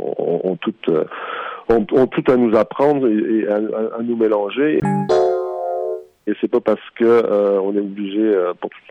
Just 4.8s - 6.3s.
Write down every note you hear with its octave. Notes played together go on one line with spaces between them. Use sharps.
D3 G3 G#5
F#4 A4 C5 D#5 F5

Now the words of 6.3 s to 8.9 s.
Et c'est pas parce que euh, on est obligé pour